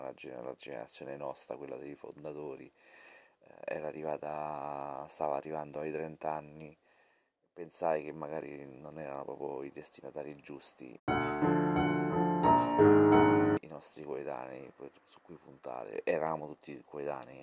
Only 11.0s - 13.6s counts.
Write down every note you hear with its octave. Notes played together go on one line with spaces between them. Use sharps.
D2 F#5
D3 F3
D2 F#5
D3 F3
A#1 A#5
G#2 D#3 G#3
A#1 F#5